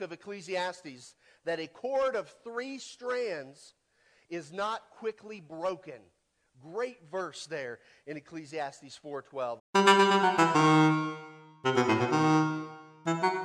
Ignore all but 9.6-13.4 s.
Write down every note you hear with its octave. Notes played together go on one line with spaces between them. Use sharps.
G3
G3
G3
G3
F#3
E3
D#3
C3
B2
A2
B2
D#3
E3
F#3